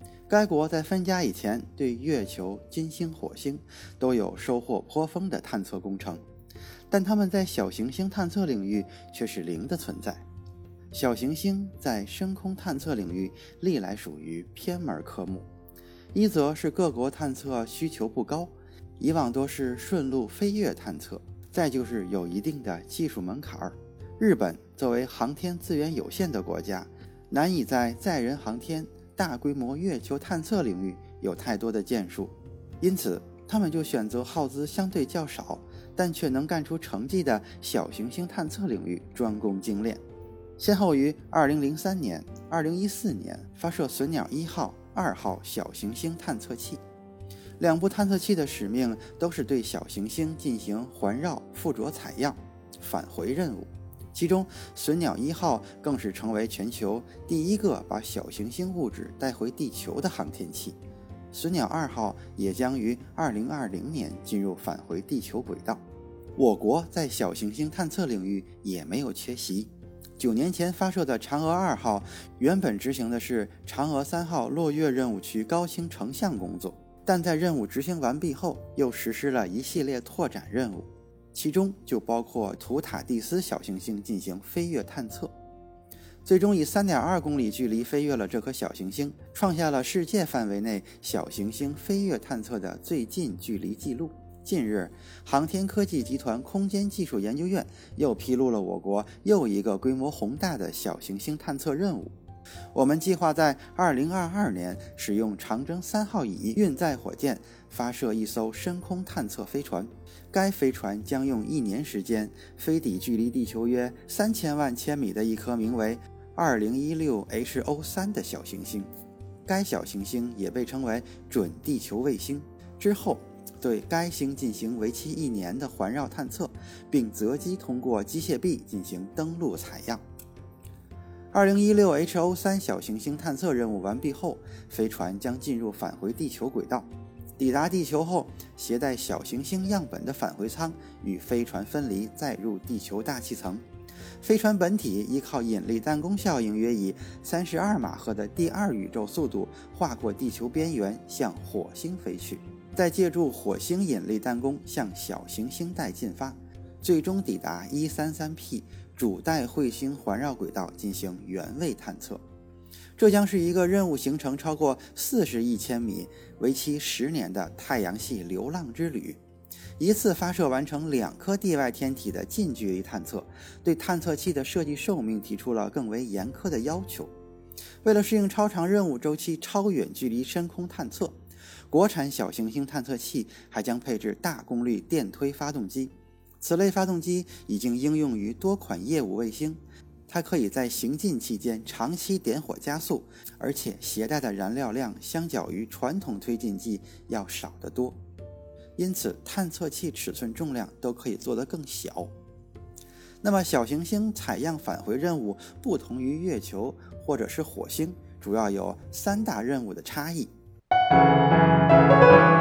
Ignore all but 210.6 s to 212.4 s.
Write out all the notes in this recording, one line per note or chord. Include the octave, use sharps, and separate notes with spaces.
F#5
D2 C#3 E3 F#5
F#2 C#3 E3
D2 C#3 E3 E5
C#5
B4
G2 E3 C#5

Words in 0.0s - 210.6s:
该国在分家以前，对月球、金星、火星都有收获颇丰的探测工程。但他们在小行星探测领域却是零的存在。小行星在深空探测领域历来属于偏门科目，一则是各国探测需求不高，以往多是顺路飞跃探测；再就是有一定的技术门槛儿。日本作为航天资源有限的国家，难以在载人航天、大规模月球探测领域有太多的建树，因此。他们就选择耗资相对较少，但却能干出成绩的小行星探测领域专攻精炼，先后于2003年、2014年发射隼鸟一号、二号小行星探测器。两部探测器的使命都是对小行星进行环绕、附着采样、返回任务。其中，隼鸟一号更是成为全球第一个把小行星物质带回地球的航天器。隼鸟二号也将于二零二零年进入返回地球轨道。我国在小行星探测领域也没有缺席。九年前发射的嫦娥二号，原本执行的是嫦娥三号落月任务区高清成像工作，但在任务执行完毕后，又实施了一系列拓展任务，其中就包括图塔蒂斯小行星进行飞跃探测。最终以三点二公里距离飞越了这颗小行星，创下了世界范围内小行星飞跃探测的最近距离记录。近日，航天科技集团空间技术研究院又披露了我国又一个规模宏大的小行星探测任务。我们计划在二零二二年使用长征三号乙运载火箭发射一艘深空探测飞船，该飞船将用一年时间飞抵距离地球约三千万千米的一颗名为。二零一六 HO 三的小行星，该小行星也被称为准地球卫星。之后，对该星进行为期一年的环绕探测，并择机通过机械臂进行登陆采样。二零一六 HO 三小行星探测任务完毕后，飞船将进入返回地球轨道。抵达地球后，携带小行星样本的返回舱与飞船分离，载入地球大气层。飞船本体依靠引力弹弓效应，约以三十二马赫的第二宇宙速度划过地球边缘，向火星飞去，再借助火星引力弹弓向小行星带进发，最终抵达一三三 P 主带彗星环绕轨道进行原位探测。这将是一个任务行程超过四十亿千米、为期十年的太阳系流浪之旅。一次发射完成两颗地外天体的近距离探测，对探测器的设计寿命提出了更为严苛的要求。为了适应超长任务周期、超远距离深空探测，国产小行星探测器还将配置大功率电推发动机。此类发动机已经应用于多款业务卫星，它可以在行进期间长期点火加速，而且携带的燃料量相较于传统推进剂要少得多。因此，探测器尺寸、重量都可以做得更小。那么，小行星采样返回任务不同于月球或者是火星，主要有三大任务的差异。